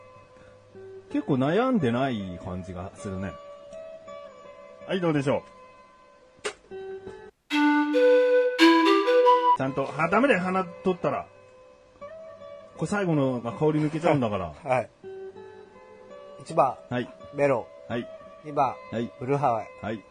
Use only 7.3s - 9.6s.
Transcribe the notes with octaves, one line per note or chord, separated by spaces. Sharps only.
D4
B4
E4
G4
B4
B5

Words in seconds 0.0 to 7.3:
結構悩んでない感じがするね。はい、どうでしょう？